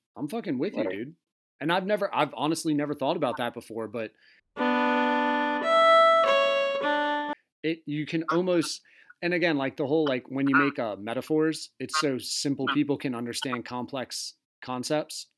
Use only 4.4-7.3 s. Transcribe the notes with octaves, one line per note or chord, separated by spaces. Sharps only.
B3 D4
E5
C#5
D4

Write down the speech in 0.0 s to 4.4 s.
I'm fucking with you, dude. And I've never I've honestly never thought about that before, but